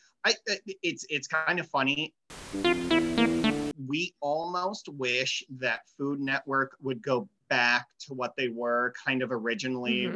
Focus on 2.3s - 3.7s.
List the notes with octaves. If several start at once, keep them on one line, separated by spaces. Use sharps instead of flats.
G2
F2 F4
E2 E4
E2 A#3
D3 A3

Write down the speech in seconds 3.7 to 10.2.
We almost wish that Food Network would go back to what they were kind of originally mm-hmm.